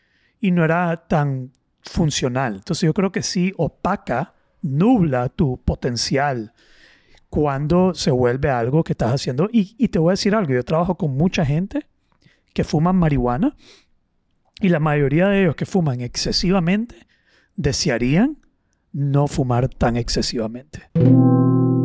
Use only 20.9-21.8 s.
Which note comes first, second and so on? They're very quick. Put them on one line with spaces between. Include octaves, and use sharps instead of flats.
E3 B2 C4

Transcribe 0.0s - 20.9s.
y no era tan funcional. Entonces yo creo que sí opaca, nubla tu potencial cuando se vuelve algo que estás haciendo. Y, y te voy a decir algo, yo trabajo con mucha gente que fuman marihuana y la mayoría de ellos que fuman excesivamente desearían no fumar tan excesivamente.